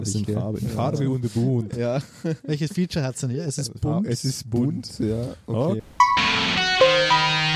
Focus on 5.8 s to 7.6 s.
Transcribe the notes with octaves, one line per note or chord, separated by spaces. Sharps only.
B5 C#6
F2 A2
F#4
D#3 C5
D#3 B5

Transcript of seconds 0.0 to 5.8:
Es sind gell? Farbe. In Farbe und bunt. Ja, Welches Feature hat's denn hier? Es ist bunt. es ist bunt. Ja, okay.